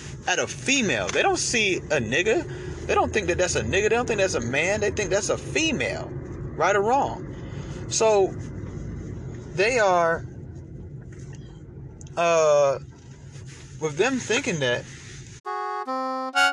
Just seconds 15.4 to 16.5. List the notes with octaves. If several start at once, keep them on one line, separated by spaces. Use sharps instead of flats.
F#4 G#4
C4
C#4 F#5 F6